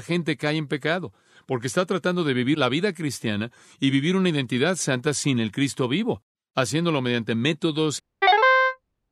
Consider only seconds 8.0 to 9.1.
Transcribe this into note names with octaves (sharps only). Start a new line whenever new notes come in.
G4
F#5
G#4
A4
C5